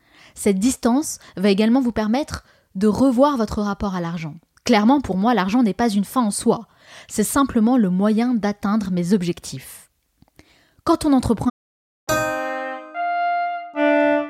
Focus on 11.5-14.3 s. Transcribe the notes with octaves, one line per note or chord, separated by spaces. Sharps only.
C4 D#4
F5
D4 E5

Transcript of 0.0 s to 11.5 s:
Cette distance va également vous permettre de revoir votre rapport à l'argent. Clairement, pour moi, l'argent n'est pas une fin en soi, c'est simplement le moyen d'atteindre mes objectifs. Quand on entreprend